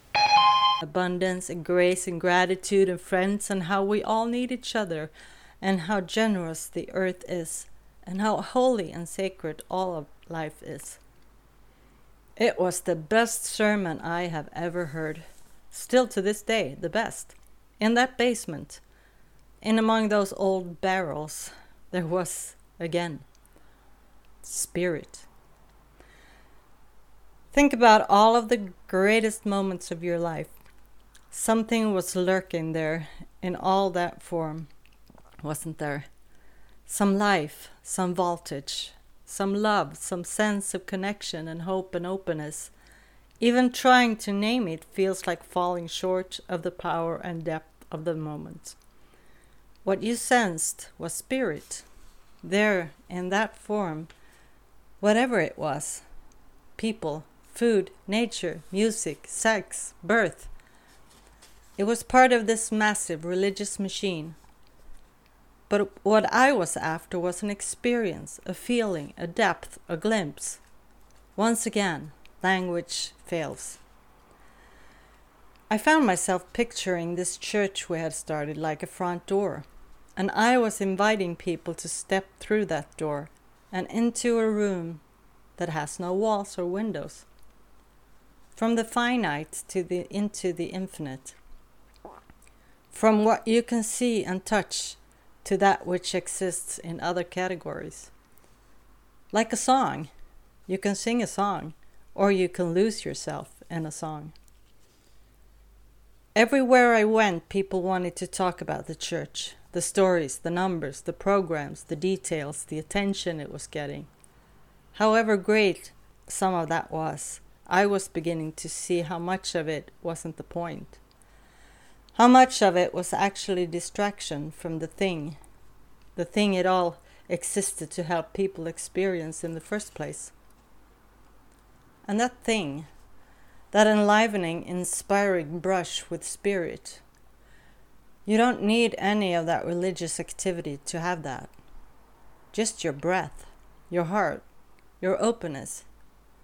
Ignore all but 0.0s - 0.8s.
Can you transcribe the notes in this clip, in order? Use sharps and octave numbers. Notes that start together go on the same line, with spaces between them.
G#5
G#5
C6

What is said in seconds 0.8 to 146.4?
abundance and grace and gratitude and friends and how we all need each other and how generous the earth is and how holy and sacred all of life is. It was the best sermon I have ever heard. Still to this day, the best. In that basement, in among those old barrels, there was, again, spirit. Think about all of the greatest moments of your life. Something was lurking there in all that form, wasn't there? Some life, some voltage, some love, some sense of connection and hope and openness. Even trying to name it feels like falling short of the power and depth of the moment. What you sensed was spirit, there in that form, whatever it was people, food, nature, music, sex, birth. It was part of this massive religious machine. But what I was after was an experience, a feeling, a depth, a glimpse. Once again, language fails. I found myself picturing this church we had started like a front door, and I was inviting people to step through that door and into a room that has no walls or windows from the finite to the into the infinite. From what you can see and touch to that which exists in other categories. Like a song. You can sing a song or you can lose yourself in a song. Everywhere i went people wanted to talk about the church the stories the numbers the programs the details the attention it was getting. However great some of that was I was beginning to see how much of it wasn't the point. How much of it was actually distraction from the thing, the thing it all existed to help people experience in the first place. And that thing, that enlivening, inspiring brush with spirit, you don't need any of that religious activity to have that. Just your breath, your heart, your openness,